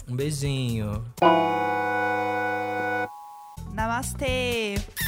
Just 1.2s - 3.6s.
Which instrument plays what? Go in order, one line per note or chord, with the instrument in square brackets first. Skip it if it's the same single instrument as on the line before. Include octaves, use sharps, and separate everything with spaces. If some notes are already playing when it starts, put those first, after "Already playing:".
[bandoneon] G#2 B4 F#5 [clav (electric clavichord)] F3 E4 [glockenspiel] G#5 B5 C#6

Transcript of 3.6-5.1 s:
Namastê!